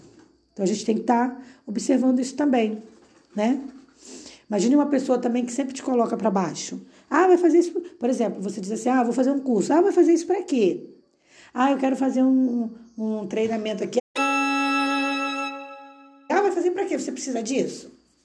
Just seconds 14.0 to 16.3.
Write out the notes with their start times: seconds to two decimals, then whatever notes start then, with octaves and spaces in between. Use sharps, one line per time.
14.16 C#4 E6